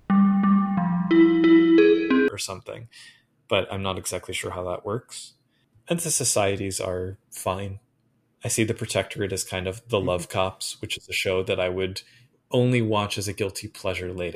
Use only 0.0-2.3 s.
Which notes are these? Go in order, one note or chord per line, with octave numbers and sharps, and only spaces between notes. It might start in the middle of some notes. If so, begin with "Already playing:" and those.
G3
G3
F3
E4
E4
G#4
C4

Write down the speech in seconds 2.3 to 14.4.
or something. But I'm not exactly sure how that works. And the societies are fine. I see the Protectorate as kind of the mm-hmm. Love Cops, which is a show that I would only watch as a guilty pleasure late